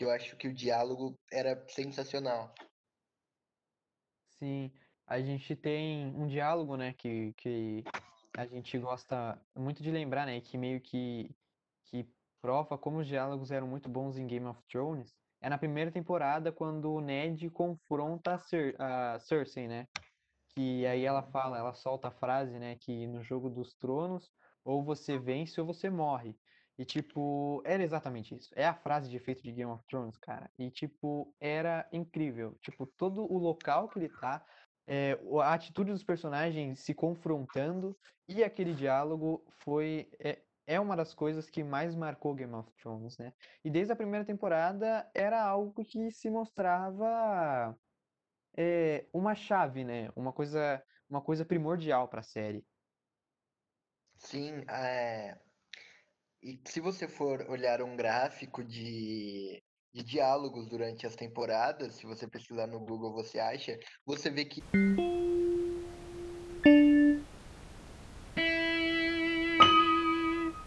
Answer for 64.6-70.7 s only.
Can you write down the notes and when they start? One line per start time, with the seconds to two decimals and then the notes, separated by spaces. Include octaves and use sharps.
64.74 G3 C7
64.98 F4
66.64 D4 A6
68.38 E4
69.60 D#6 F#7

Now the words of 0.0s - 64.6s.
eu acho que o diálogo era sensacional. Sim, a gente tem um diálogo, né, que, que a gente gosta muito de lembrar, né, que meio que, que prova como os diálogos eram muito bons em Game of Thrones. É na primeira temporada, quando o Ned confronta a, Cer a Cersei, né? Que aí ela Uhum. fala, ela solta a frase, né, que no Jogo dos Tronos, ou você vence ou você morre. E, tipo, era exatamente isso. É a frase de efeito de Game of Thrones, cara. E, tipo, era incrível. Tipo, todo o local que ele tá, é, a atitude dos personagens se confrontando e aquele diálogo foi. É, é uma das coisas que mais marcou Game of Thrones, né? E desde a primeira temporada era algo que se mostrava é, uma chave, né? Uma coisa, uma coisa primordial para a série. Sim, é, E se você for olhar um gráfico de, de diálogos durante as temporadas, se você pesquisar no Google, você acha, você vê que